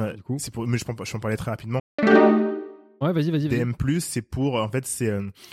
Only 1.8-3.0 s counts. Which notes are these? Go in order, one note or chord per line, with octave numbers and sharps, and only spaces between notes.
A3 D4 D#4 F#4 G4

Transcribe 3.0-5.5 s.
Ouais, vas-y, vas-y. DM+, c'est pour, en fait, c'est euh,